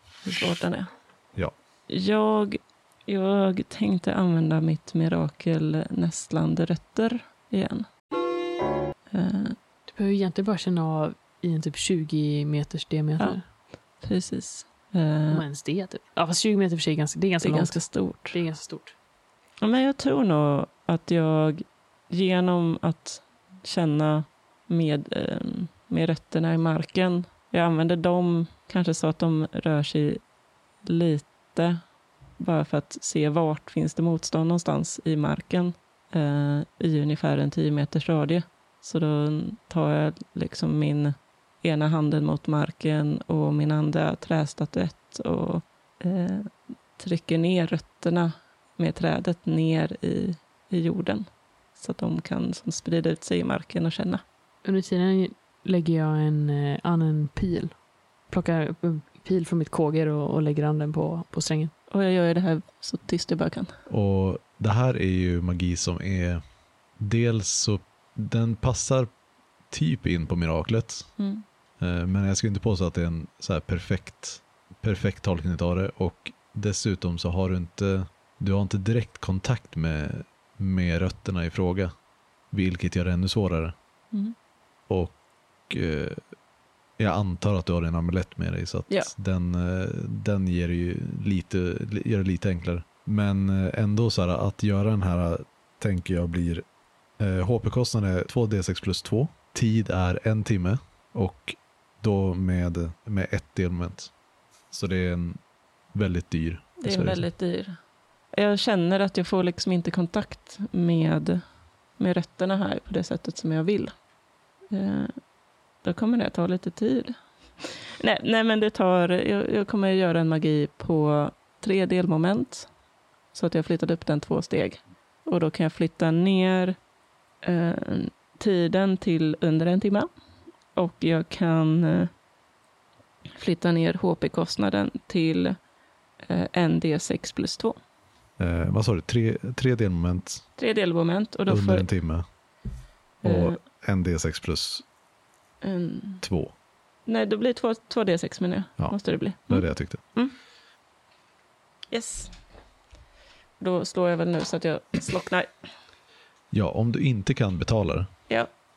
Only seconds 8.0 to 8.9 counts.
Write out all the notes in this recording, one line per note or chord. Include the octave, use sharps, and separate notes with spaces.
D#4 F4 G4 B4
D2 C#5 D#5 G5 B5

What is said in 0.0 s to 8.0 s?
hur svårt den är. ja. Jag, jag tänkte använda mitt mirakel nästlande rötter igen.